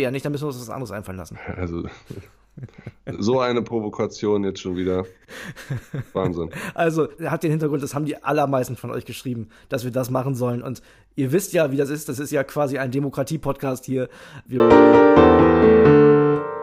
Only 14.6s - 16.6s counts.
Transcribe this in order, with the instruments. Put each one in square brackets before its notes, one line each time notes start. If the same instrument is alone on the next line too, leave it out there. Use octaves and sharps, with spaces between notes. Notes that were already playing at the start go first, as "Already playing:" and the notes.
Already playing: [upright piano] A#2 [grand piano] A4 A#4 C5 D5
[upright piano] D4 [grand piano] G4 A#4
[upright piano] D4 [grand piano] G4 A#4
[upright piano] E2 [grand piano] A4 C5
[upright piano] E2
A3
D3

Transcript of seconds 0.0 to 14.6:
ja nicht, dann müssen wir uns was anderes einfallen lassen. Also so eine Provokation jetzt schon wieder. Wahnsinn. Also, hat den Hintergrund, das haben die allermeisten von euch geschrieben, dass wir das machen sollen. Und ihr wisst ja, wie das ist. Das ist ja quasi ein Demokratie-Podcast hier. Wir